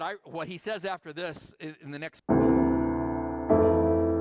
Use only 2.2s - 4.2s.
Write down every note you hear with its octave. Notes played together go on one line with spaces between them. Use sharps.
D2 C3 E3
F2 E3 A3 E4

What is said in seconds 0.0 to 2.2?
I, what he says after this in, in the next